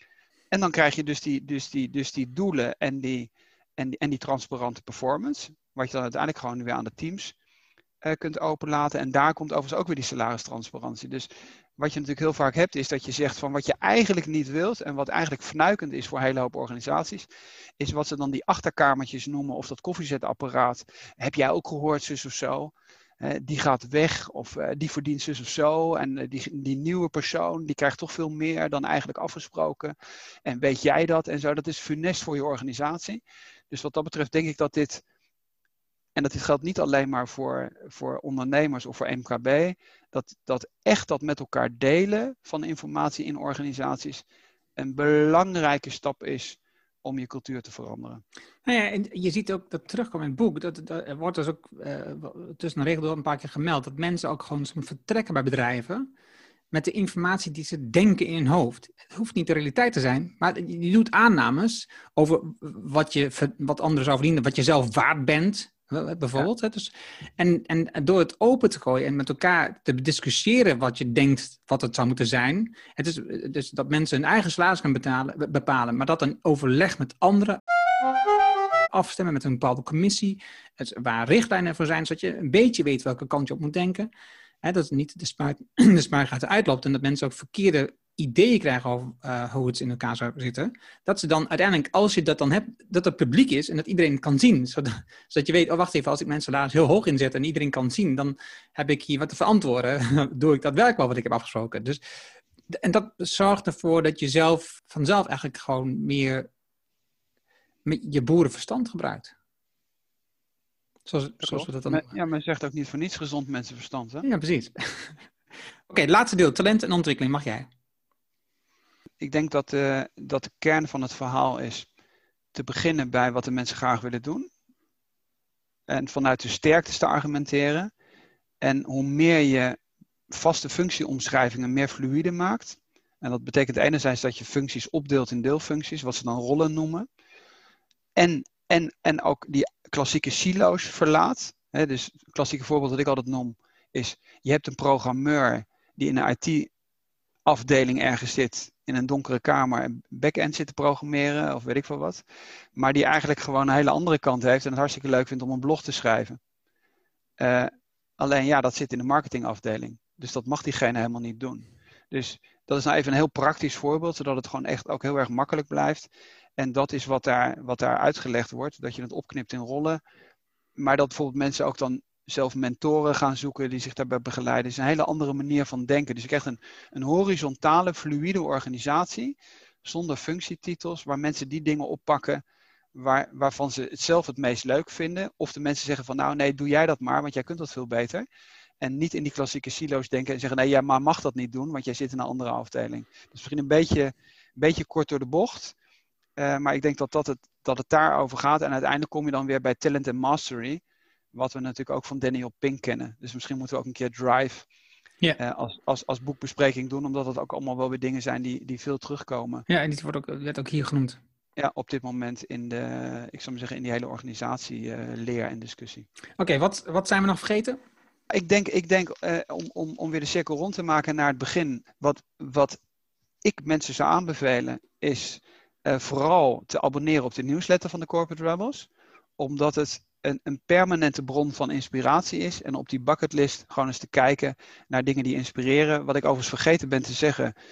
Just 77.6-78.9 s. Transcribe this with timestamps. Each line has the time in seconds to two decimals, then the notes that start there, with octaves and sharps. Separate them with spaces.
77.69 F5
77.86 F#5
78.02 C4
78.14 G5
78.26 G#4
78.39 G5
78.55 G4
78.72 E5